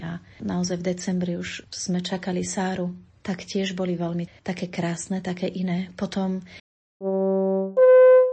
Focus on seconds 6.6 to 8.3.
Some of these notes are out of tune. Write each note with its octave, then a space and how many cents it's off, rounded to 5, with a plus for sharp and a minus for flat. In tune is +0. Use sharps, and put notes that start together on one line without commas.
G3 -35
C5 -40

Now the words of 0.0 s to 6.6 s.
a naozaj v decembri už sme čakali Sáru tak tiež boli veľmi také krásne, také iné. Potom,